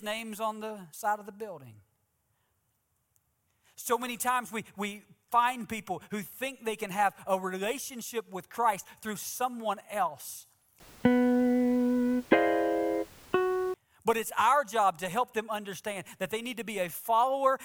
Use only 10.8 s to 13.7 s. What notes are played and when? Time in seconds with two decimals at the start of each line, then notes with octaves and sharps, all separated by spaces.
11.05 B3
12.32 E4 G#4 C5 D5 D#5 F5
13.34 F#4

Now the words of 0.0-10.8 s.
name's on the side of the building. So many times we, we find people who think they can have a relationship with Christ through someone else.